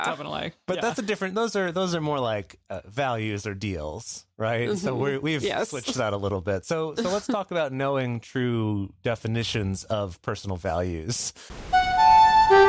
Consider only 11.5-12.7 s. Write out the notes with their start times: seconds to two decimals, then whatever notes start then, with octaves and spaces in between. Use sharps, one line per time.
11.73 F#5
11.97 A5
12.50 G4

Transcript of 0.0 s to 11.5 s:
Definitely. But Yeah. that's a different. Those are those are more like uh, values or deals, right? So Mhm. we're, we've Yes. switched that a little bit. So so let's talk about knowing true definitions of personal values